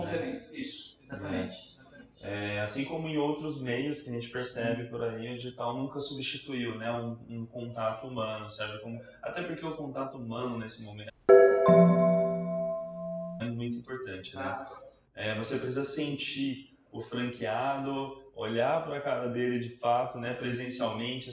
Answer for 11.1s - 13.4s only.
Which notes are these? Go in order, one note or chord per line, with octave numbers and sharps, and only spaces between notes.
G4 B4 E5
F3 E5 C6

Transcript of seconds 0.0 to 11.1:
Complemento, isso, exatamente. exatamente. É, assim como em outros meios que a gente percebe por aí, o digital nunca substituiu né, um, um contato humano, serve como até porque o contato humano nesse momento